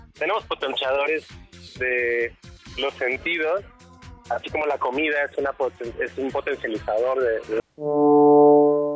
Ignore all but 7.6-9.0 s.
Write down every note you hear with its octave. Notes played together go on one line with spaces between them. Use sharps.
D3